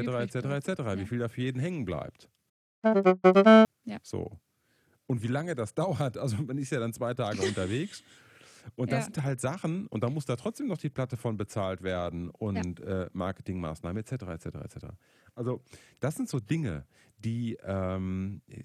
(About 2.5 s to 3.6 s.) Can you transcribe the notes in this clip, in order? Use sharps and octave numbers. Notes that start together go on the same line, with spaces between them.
A3
G3
F#3
F#3
G3
A3